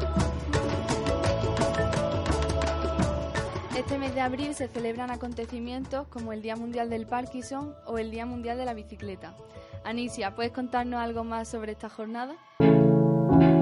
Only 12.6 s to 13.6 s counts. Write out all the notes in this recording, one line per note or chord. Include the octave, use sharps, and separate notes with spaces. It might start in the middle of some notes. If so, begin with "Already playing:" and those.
Already playing: C#3 E3 A3 C#4
E3 C#4 F#4